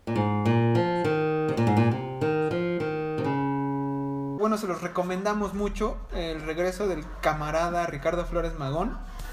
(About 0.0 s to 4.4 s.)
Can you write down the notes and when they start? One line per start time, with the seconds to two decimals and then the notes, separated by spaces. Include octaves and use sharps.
0.07 A#2
0.16 G#2
0.45 A#2
0.75 F3
1.05 D#3
1.48 C3
1.57 A#2
1.67 G#2
1.77 A#2
1.91 C3
2.21 D#3
2.51 F3
2.80 D#3
3.18 C3
3.24 C#3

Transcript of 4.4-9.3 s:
Bueno, se los recomendamos mucho. El regreso del camarada Ricardo Flores Magón.